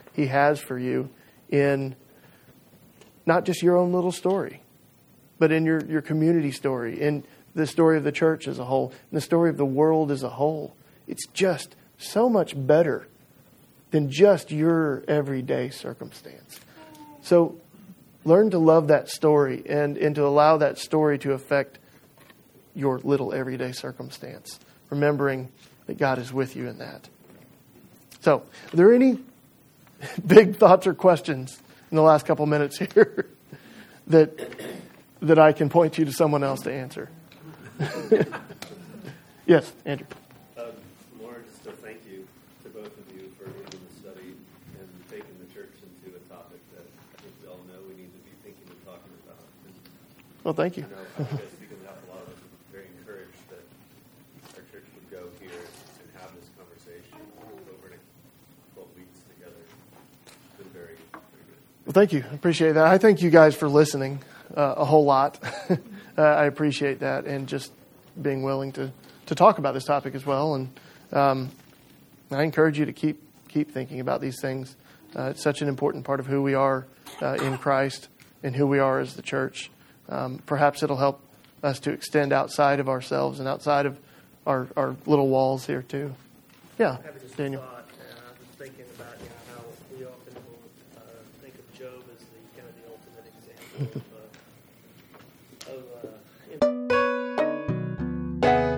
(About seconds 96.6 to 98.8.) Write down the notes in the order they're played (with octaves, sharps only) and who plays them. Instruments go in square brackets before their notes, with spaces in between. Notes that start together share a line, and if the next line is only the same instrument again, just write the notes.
[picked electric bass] B3 [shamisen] D5
[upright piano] B4 C#5
[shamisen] D3 D#4 D#5
[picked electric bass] B2 D#3 F#3
D2 F3 B3
[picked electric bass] D#2 C3 [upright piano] B3 G#4 E5 [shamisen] C#5 F#5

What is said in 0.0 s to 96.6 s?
He has for you in not just your own little story, but in your, your community story, in the story of the church as a whole, in the story of the world as a whole. It's just so much better than just your everyday circumstance. So learn to love that story and, and to allow that story to affect your little everyday circumstance, remembering that God is with you in that. So, are there any big thoughts or questions in the last couple minutes here that that I can point you to someone else to answer? yes, Andrew. Um, well, thank you. To both of you for leading the study and taking the church into a topic that I think we all know, speaking up, a lot of us are very encouraged that our church would go here and have this conversation over 12 weeks together. It's been very, very good. Well, thank you. Appreciate that. I thank you guys for listening uh, a whole lot. uh, I appreciate that and just being willing to, to talk about this topic as well. And um, I encourage you to keep keep thinking about these things. Uh, it's such an important part of who we are uh, in Christ and who we are as the church um, perhaps it'll help us to extend outside of ourselves and outside of our, our little walls here too. Yeah, Daniel. thought, and I was thinking about you know, how we often will uh, think of Job as the kind of the ultimate example of, uh, of uh, in